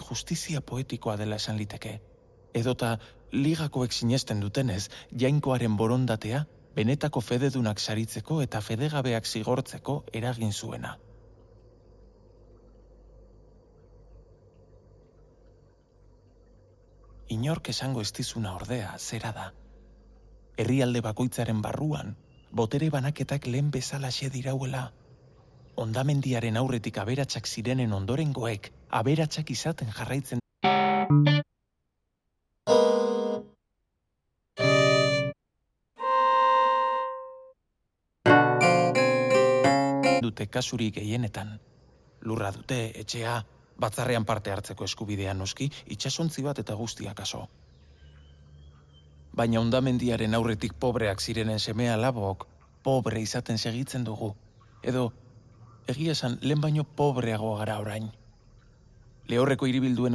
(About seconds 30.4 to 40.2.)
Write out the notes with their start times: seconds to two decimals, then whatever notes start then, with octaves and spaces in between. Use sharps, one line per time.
30.64 G#3 G4 F#5
31.10 D3
31.27 D4 D5
32.67 G#3 A#3 B3
34.59 B1 C#3 G4 D5 D#5
36.01 C5 A#5
38.26 B2 D3 F#4
38.61 F3 F4 D6
38.95 C4 G#5
39.31 C4 G4
39.64 C#3 A4
40.03 C4 F4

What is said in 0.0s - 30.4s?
justizia poetikoa dela esan liteke. Edota ligakoek sinesten dutenez, jainkoaren borondatea, benetako fededunak saritzeko eta fedegabeak zigortzeko eragin zuena. Inork esango estizuna ordea, zera da. Herrialde bakoitzaren barruan, botere banaketak lehen bezala dirauela. Ondamendiaren aurretik aberatsak zirenen ondorengoek, aberatsak izaten jarraitzen